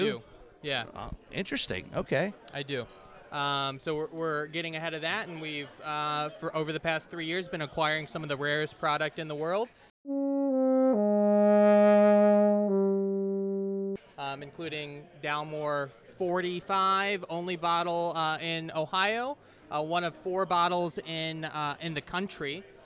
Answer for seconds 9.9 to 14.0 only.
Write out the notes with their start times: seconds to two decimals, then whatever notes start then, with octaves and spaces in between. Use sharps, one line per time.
10.07 C#4
10.51 C4
10.94 G#3
12.69 G3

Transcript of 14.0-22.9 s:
um, including Dalmore 45, only bottle uh, in Ohio, uh, one of four bottles in uh, in the country.